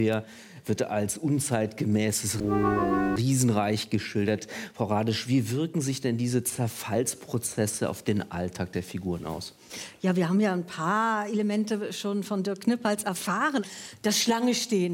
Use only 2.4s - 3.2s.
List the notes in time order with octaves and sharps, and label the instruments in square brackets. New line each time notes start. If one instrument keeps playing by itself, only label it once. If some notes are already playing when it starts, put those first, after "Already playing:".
Already playing: [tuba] G#2
[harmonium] G4
F#4
[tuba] G2 [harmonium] F4
[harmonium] F#4